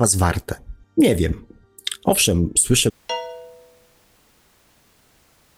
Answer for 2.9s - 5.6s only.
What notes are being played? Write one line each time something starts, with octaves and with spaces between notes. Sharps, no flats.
B4 E5 A#5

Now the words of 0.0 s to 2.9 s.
Was warte. Nie wiem. Owszem, słyszę